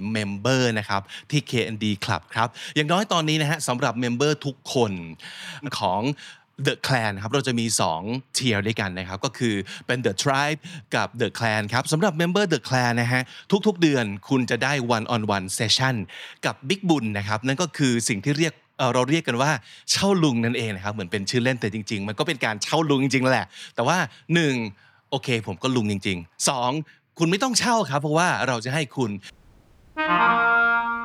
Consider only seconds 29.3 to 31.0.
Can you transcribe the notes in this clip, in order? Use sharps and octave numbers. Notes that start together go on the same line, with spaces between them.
D#4
F3
A#3
A#3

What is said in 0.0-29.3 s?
Member นะครับที่ KND Club ครับอย่างน้อยตอนนี้นะฮะสำหรับ Member ทุกคน ของ The Clan ครับเราจะมี 2 tier ด้วยกันนะครับก็คือ เป็น The Tribe กับ The Clan ครับสำหรับ Member The Clan นะฮะ ทุกๆเดือนคุณจะได้ one on one session กับ Big บุญนะครับนั่นก็คือสิ่งที่เรียกเอ่อเราเรียกกันว่า เช่าลุงนั่นเองนะครับเหมือนเป็นชื่อเล่นแต่จริง ๆ มันก็เป็นการเช่าลุงจริงๆแหละ แต่ว่า 1 โอเค ผมก็ลุงจริง ๆ 2 คุณไม่ต้องเช่าครับ เพราะว่าเราจะให้คุณ